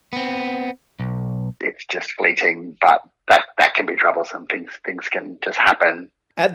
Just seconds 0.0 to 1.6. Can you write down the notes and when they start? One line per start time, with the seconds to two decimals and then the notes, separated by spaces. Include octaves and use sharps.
0.13 B3 C4
1.00 B1